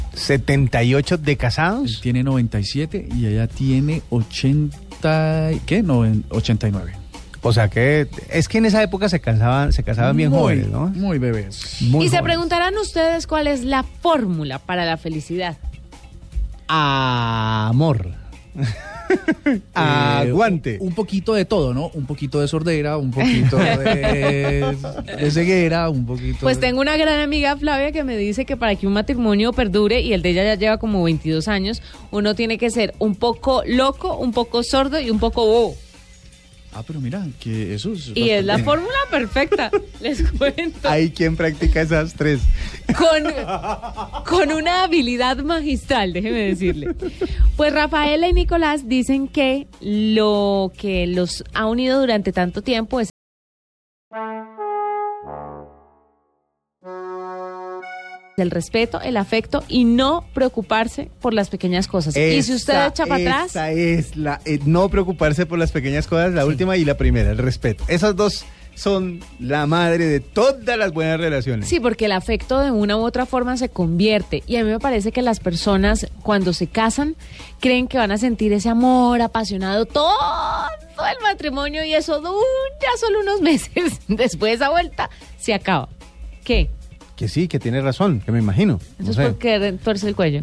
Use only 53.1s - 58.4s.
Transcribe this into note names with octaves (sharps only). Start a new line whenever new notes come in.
A3
G#4
D2
F#3
F#5